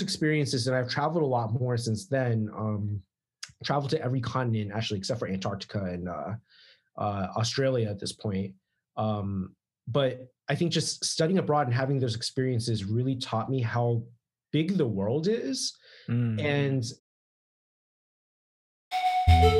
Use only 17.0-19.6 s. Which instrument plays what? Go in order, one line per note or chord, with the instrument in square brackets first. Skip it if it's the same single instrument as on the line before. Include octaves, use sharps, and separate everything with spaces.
[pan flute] F#5
F#5
[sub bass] E2 [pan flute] F#5
[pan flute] A4